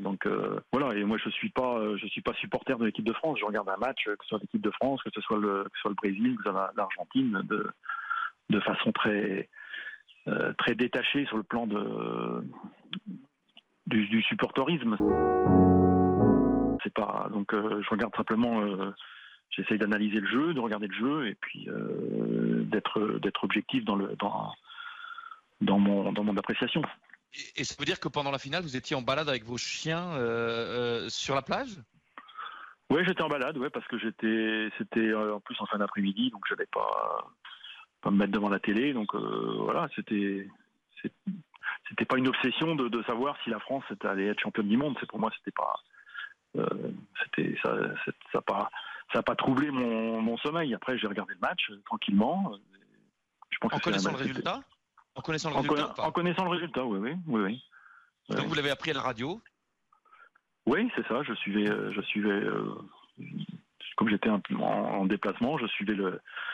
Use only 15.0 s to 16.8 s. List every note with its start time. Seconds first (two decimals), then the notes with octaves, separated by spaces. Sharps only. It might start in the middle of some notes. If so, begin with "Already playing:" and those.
Already playing: D#2 D#3 G#3
15.09 F#4
15.45 F#2 C#3 F#3 A3
15.82 F#4
16.17 A1 A2 G#3 B3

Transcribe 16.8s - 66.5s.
C'est pas donc je regarde simplement. J'essaye d'analyser le jeu, de regarder le jeu, et puis d'être d'être objectif dans le dans dans mon dans mon appréciation. Et, ça veut dire que pendant la finale, vous étiez en balade avec vos chiens euh, euh, sur la plage? Oui, j'étais en balade, ouais, parce que j'étais, c'était euh, en plus en fin d'après-midi, donc je n'allais pas, pas me mettre devant la télé, donc voilà, c'était, c'était pas une obsession de, de savoir si la France allait être championne du monde. C'est pour moi, c'était pas, c'était ça, ça pas, ça a pas troublé mon, mon sommeil. Après, j'ai regardé le match tranquillement. Je pense En connaissant le résultat? En connaissant le en, résultat conna- ou pas en connaissant le résultat, oui, oui, oui, oui. Donc vous l'avez appris à la radio Oui, c'est ça. Je suivais, euh, je suivais, euh, comme j'étais en déplacement, je suivais le,